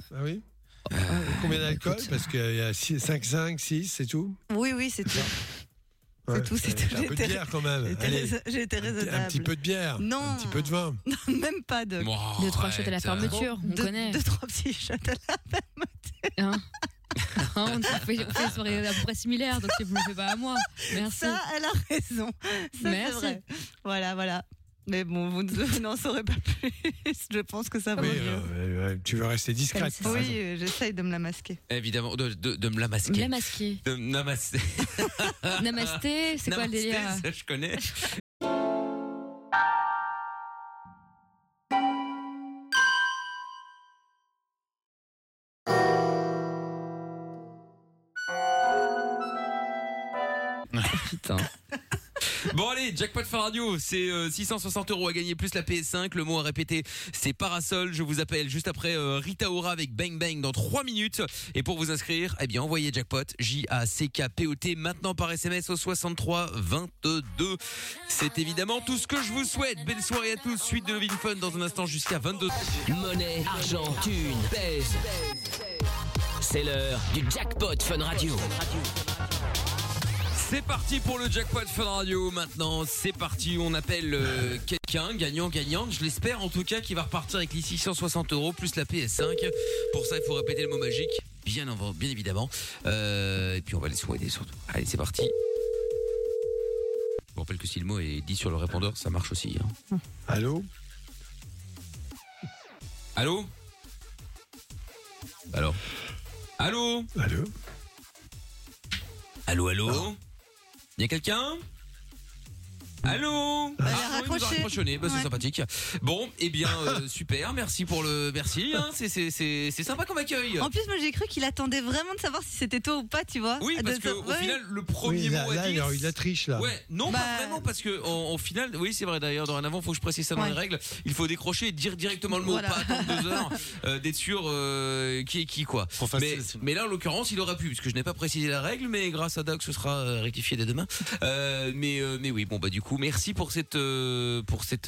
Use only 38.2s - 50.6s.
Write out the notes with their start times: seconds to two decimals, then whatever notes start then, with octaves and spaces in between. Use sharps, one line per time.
38.41 F3 A3 C#4 F4
39.53 G5 A5 A#5 D6 F6 G6
41.71 C#4 G5 B5
42.72 B5 C6 G6
45.67 A#2 E3 G3 F#4
48.16 F#6
48.28 F3 F#4
48.63 A#3 B3 G#4
49.20 E6
49.35 E5 G5
50.13 B3 D5 E5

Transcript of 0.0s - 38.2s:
Ah oui? Combien d'alcool. Parce qu'il y a 5, 5, 6, c'est tout? Oui, oui, c'est tout. Ouais. tout, c'est tout. Un peu de bière quand même. J'ai été raisonnable. un petit peu de bière. Non. Un petit peu de vin. Même pas, Doc. Bon, Deux, trois shots à la fermeture, on deux, connaît. deux, trois petits shots à la Hein Hein, on, fait, on fait soirées à peu près similaires, donc vous ne le faites pas à moi. Merci. Ça, elle a raison. Ça, c'est Merci. vrai. Voilà, voilà. Mais bon, vous ne- n'en saurez pas plus. Je pense que ça va Oui, mieux. euh, euh, tu veux rester discrète. Oui, raison. euh, j'essaye de me la masquer. Évidemment, de, de, de me la masquer. La masquer. De me la masquer. Namasté, c'est quoi le Namasté, délire ça, je connais.